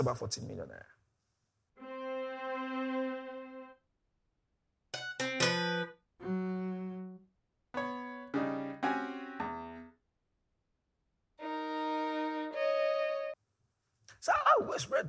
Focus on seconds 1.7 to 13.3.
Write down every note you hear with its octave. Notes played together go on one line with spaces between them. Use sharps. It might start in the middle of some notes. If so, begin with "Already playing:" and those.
C4 C5
F#5
C4
F3 B4
F#3
B3 C#5
C#3 G3 D#4
C4 C#4 F#4 G4 G#5
E2
D#4 A#4
C#5 D#5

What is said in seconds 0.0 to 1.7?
about 14 million naira.